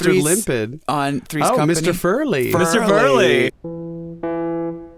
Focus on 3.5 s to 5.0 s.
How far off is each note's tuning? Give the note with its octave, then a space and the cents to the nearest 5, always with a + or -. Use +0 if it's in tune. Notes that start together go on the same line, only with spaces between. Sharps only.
E3 +25
E3 +25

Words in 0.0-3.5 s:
Three's- Limpid. On Three's Oh, Company? Mr. Furley. Fur- Mr. Burley.